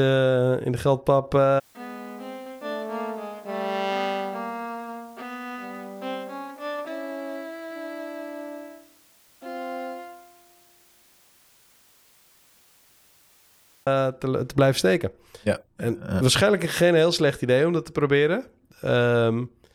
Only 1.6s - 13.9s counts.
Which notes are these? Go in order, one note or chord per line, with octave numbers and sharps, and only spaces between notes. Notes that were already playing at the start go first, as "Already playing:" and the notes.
G#3 B3
C4
A3 D4
A#3
G#3
G3 A3
B3
A#3
B3
G3
C4
C#4
D4
C#4 E4
D4
C4 F4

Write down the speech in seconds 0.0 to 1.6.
de, in de geldpap